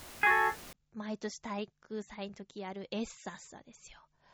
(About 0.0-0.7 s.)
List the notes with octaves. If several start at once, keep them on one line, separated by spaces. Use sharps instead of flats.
F#4 G#4 A4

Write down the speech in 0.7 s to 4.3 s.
毎年体育祭の時やるエッサッサですよ。